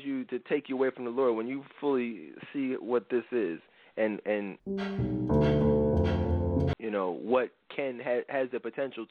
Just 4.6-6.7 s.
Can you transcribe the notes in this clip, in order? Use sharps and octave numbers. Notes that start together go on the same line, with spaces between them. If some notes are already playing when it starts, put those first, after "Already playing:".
G3
B1
D2
D2
F2
F2
C#3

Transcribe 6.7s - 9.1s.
you know what can ha- has the potential